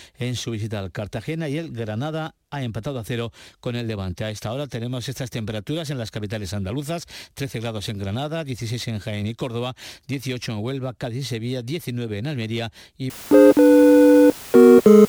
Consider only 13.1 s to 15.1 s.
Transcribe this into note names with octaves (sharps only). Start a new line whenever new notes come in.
D4 G#4 C5
D4 B4
B3 F#4 A#4
G#3 G#4 A4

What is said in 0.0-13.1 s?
en su visita al Cartagena y el Granada ha empatado a cero con el Levante. A esta hora tenemos estas temperaturas en las capitales andaluzas, 13 grados en Granada, 16 en Jaén y Córdoba, 18 en Huelva, Cádiz y Sevilla, 19 en Almería y